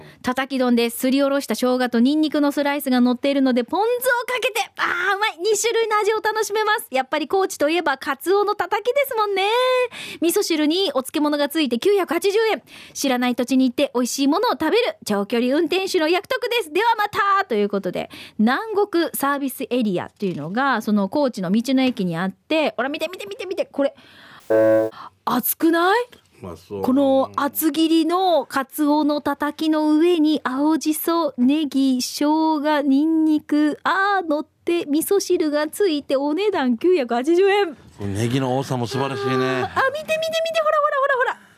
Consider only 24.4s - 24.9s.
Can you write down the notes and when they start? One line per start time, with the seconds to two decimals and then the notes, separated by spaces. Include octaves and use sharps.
24.50 A2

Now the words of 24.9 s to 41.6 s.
熱くない？まあこの厚切りのカツオのたたきの上に青じそ、ネギ、生姜、ニンニク、あー乗って味噌汁がついてお値段980円。ネギの多さも素晴らしいねあ、見て見て見て、ほらほらほら